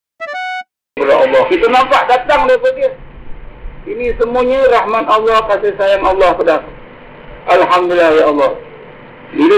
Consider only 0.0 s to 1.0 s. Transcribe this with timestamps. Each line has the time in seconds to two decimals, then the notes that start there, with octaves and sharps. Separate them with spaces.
0.21 E5
0.27 D5
0.34 F#5